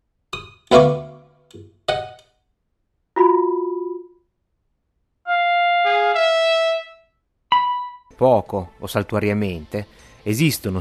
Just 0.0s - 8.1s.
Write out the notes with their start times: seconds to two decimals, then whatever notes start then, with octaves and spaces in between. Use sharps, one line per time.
0.33 D#6
0.72 D2 B3 E5 F5 C#6 D6
1.89 D#5 F#5
3.16 F4 F#4 B5
5.28 F5
5.85 G#4
6.15 E5
7.52 B5